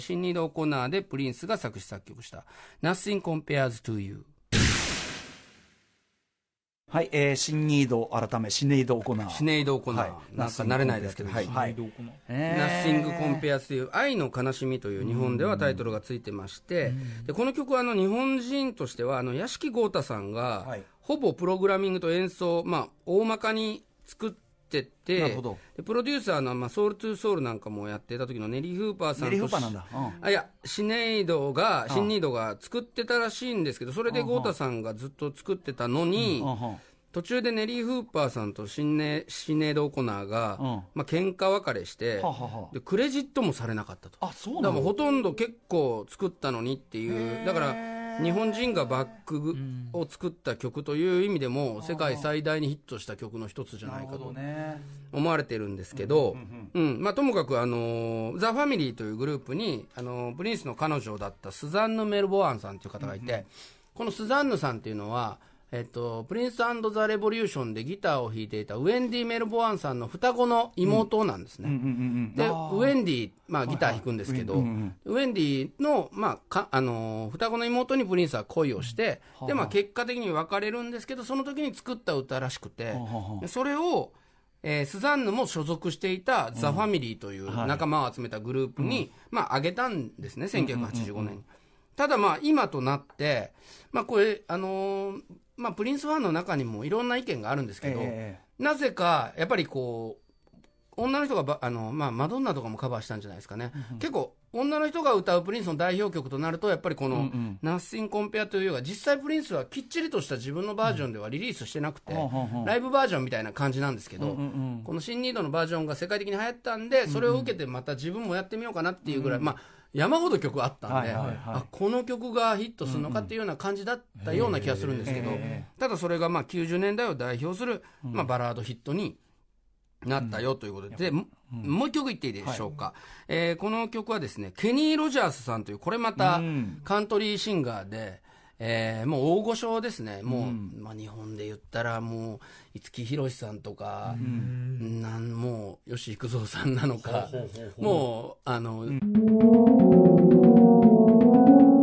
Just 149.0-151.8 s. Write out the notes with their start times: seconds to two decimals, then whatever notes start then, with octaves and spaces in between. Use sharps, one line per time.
149.02 G#3
149.15 A3
149.28 A3
149.41 A#3
149.54 B3
149.67 C4
149.79 F#3
149.92 F3
150.05 E3
150.18 F#3
150.31 B3
150.43 A#3
150.57 A#3
150.82 A3
151.08 A#3
151.21 B3
151.34 C4
151.47 C#4
151.60 C#4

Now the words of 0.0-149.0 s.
シンニード・オコナーでプリンスが作詞作曲した、Nothing Compares to You。はい、えー、シンニード改めシネイド行うシネイド・オコナー。はい。なんか慣れないですけど、はい。はいどうかなえ Nothing Compares という愛の悲しみという日本ではタイトルがついてまして、でこの曲はあの日本人としてはあの屋敷豪太さんがはいほぼプログラミングと演奏、まあ、大まかに作っててなるほど。でプロデューサーの、まあ、ソウルトゥーソウルなんかもやってた時のネリー・フーパーさんとネリーフーパーなんだ。うん。あいやシネイドがシンニードが作ってたらしいんですけどそれで豪太さんがずっと作ってたのに、うんうん途中でネリー・フーパーさんとシンネシネード・オコナーが、うん。まあ喧嘩別れして、はあはあはあ。でクレジットもされなかったと。あそうなだからもうのほとんど結構作ったのにっていう、だから日本人がバックを作った曲という意味でも、世界最大にヒットした曲の一つじゃないかとね。思われてるんですけど、うんまあ、ともかく、あのーザ・ファミリーというグループに、あのープリンスの彼女だったスザンヌ・メルボアンさんという方がいて、このスザンヌさんっていうのは、えっと、プリンスザ・レボリューションでギターを弾いていたウェンディ・メルボアンさんの双子の妹なんですね。で、ウェンディ、まあギター弾くんですけど、ウェンディの、まあ、か、あのー双子の妹にプリンスは恋をして、で、まあ結果的に別れるんですけど、その時に作った歌らしくて、でそれを、えースザンヌも所属していたザ・ファミリーという仲間を集めたグループに、まあ、あげたんですね、1985年。に。ただまあ、今となって、まあこれ、あのーまあ、プリンスファンの中にもいろんな意見があるんですけど、えなぜか、やっぱりこう、女の人がばあの、まあ、マドンナとかもカバーしたんじゃないですかね。結構、女の人が歌うプリンスの代表曲となると、やっぱりこの、ナッシンコンペアというようが、実際プリンスはきっちりとした自分のバージョンではリリースしてなくて、ライブバージョンみたいな感じなんですけど、この新ニードのバージョンが世界的に流行ったんで、それを受けてまた自分もやってみようかなっていうぐらい、まあ、山ほど曲あったんで、あこの曲がヒットするのかっていうような感じだったような気がするんですけど、ただそれがまあ90年代を代表する、まあ、バラードヒットに なったよということで、でももう一曲言っていいでしょうか、えーこの曲はですね、ケニー・ロジャースさんという、これまたカントリーシンガーで、えーもう大御所ですね、もう、まあ、日本で言ったら、もう五木ひろしさんとか、なんもう吉幾三さんなのか、もう、あの、